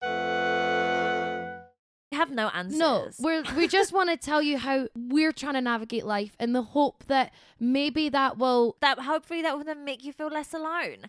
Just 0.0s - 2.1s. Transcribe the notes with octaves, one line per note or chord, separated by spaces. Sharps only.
F2 A3 B4 F#5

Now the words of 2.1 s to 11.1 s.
have no answers. no we're we just want to tell you how we're trying to navigate life in the hope that maybe that will that hopefully that will then make you feel less alone.